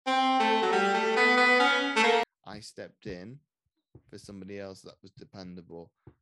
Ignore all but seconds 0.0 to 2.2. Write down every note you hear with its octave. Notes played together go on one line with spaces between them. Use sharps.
C4
A3
F#3
G3
A3
B3
B3
C#4
A3
A#3